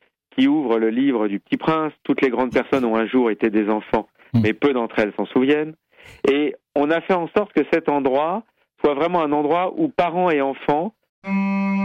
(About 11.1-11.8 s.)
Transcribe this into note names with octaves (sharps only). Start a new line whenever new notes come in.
G3